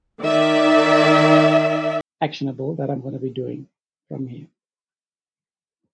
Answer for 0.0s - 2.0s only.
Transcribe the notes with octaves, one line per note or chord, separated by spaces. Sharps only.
D#3 D5 E5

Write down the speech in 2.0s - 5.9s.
actionable that I'm going to be doing from here.